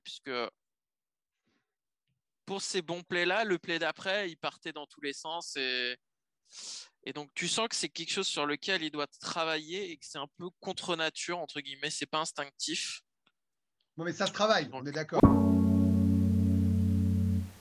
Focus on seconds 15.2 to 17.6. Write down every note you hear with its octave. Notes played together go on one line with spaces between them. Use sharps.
F#2 A3 C#4